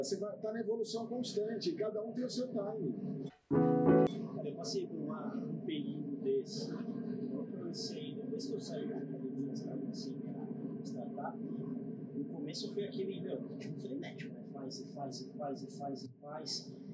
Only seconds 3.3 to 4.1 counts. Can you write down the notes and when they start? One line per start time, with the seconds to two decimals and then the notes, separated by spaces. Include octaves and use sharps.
3.51 C#3 E3 B3
3.86 E3 A3 C#4 F#4 B4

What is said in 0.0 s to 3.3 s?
Você está na evolução constante. Cada um tem o seu time.